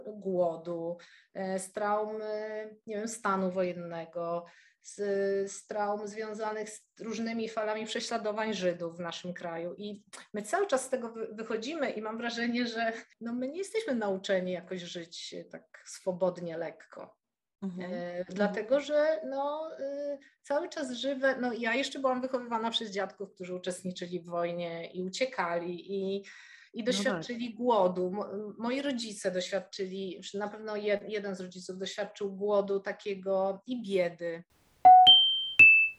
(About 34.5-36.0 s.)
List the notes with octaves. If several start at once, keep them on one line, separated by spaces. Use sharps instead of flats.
F#5
G7
E7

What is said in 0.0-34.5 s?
głodu, e, z traum, nie wiem, stanu wojennego, z, z traum związanych z różnymi falami prześladowań Żydów w naszym kraju. I my cały czas z tego wychodzimy i mam wrażenie, że no my nie jesteśmy nauczeni jakoś żyć tak swobodnie, lekko. Mhm. E, dlatego, że no, y, cały czas żywe, no ja jeszcze byłam wychowywana przez dziadków, którzy uczestniczyli w wojnie i uciekali i i doświadczyli no tak. głodu. Moi rodzice doświadczyli, na pewno jeden z rodziców doświadczył głodu takiego i biedy,